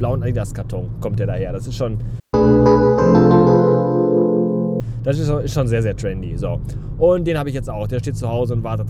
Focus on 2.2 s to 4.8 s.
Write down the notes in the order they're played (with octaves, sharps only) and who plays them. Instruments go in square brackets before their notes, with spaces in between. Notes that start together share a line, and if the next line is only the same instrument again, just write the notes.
[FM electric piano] C2 B2 A3 D4 G#4 B4
G#4 B4
C3 F3 A3 D4 A4 C5
F4 A4
F4 A4
G#4 B4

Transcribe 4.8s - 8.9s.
das ist schon sehr, sehr trendy. So. Und den habe ich jetzt auch. Der steht zu Hause und wartet